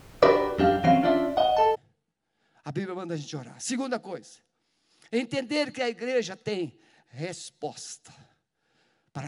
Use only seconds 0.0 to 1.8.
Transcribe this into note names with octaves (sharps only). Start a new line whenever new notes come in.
D4 F#4 G4 A#4 B4 D5
F#2 D4 G4 F5
E3 F#3 C4 C#4 F5
C#4 D4 F4 D5 E5
D#5 F#5
A4 A5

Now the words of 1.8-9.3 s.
A Bíblia manda a gente orar. Segunda coisa, entender que a igreja tem resposta para